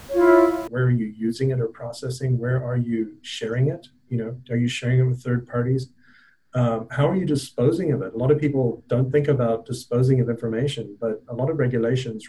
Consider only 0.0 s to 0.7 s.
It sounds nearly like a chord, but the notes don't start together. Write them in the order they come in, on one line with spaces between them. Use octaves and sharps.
C#5 F4 E4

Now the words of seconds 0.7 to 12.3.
Where are you using it or processing? Where are you sharing it? You know are you sharing it with third parties um, how are you disposing of it? A lot of people don't think about disposing of information, but a lot of regulations